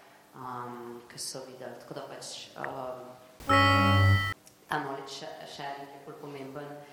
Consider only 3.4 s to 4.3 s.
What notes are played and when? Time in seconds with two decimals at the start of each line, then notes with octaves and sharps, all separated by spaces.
3.49 G2 C#4 E6 A#6 B6